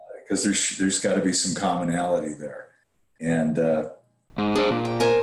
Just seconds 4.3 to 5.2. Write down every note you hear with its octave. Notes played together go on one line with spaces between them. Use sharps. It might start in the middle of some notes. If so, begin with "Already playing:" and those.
G#2
D4 G#4 C5
A#2
G5
A#4 C5 G#5